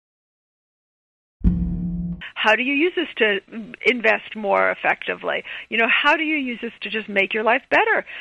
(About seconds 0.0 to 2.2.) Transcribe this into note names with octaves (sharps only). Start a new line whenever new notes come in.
D#3 F3